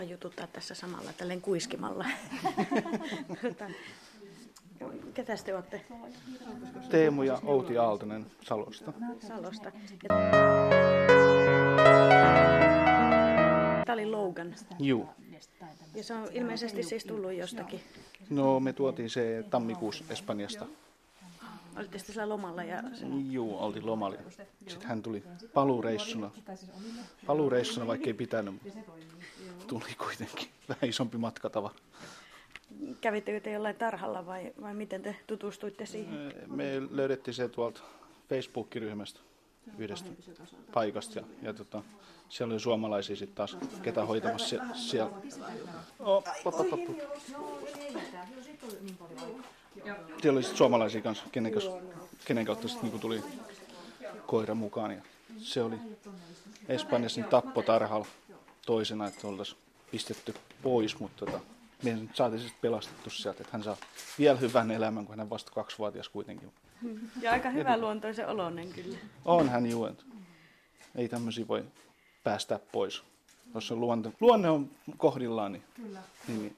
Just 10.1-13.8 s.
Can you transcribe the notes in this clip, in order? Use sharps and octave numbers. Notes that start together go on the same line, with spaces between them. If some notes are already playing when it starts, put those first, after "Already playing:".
Already playing: F#2 G#3 D#5 E5
C#3 D#5
F#2 C#5
C#3 B4
C#3
D#5
C#3 E5
F#5
E2
E5
D#4 E5
F#5
A#3
E5
E3 D#5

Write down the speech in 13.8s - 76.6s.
tää oli Logan. Juu. Ja se on ilmeisesti siis tullut jostakin. No me tuotiin se tammikuussa Espanjasta. Olitte sitten sillä lomalla ja. Juu, oltiin lomalla. Sitten hän tuli paluureissuna. Paluureissuna, vaikka ei pitänyt, tuli kuitenkin vähän isompi matkatava. Kävittekö te jollain tarhalla vai, vai miten te tutustuitte siihen? Me löydettiin se tuolta Facebook-ryhmästä yhdestä paikasta ja, ja tota, siellä oli suomalaisia sitten taas, ketä hoitamassa sie, siellä. Oh, pop, pop, pop. Siellä oli sit suomalaisia kanssa, kenen, kanssa- kenen kautta sit niinku tuli koira mukaan. Ja se oli Espanjassa niin tappotarhalla toisena, että oltaisiin pistetty pois, mutta tota, me nyt saatiin sitten pelastettu sieltä, että hän saa vielä hyvän elämän, kun hän on vasta kaksivuotias kuitenkin. Ja aika hyvä luontoisen oloinen kyllä. On hän juu, ei tämmöisiä voi päästää pois. Jos se luonto, luonne on kohdillaan, niin, niin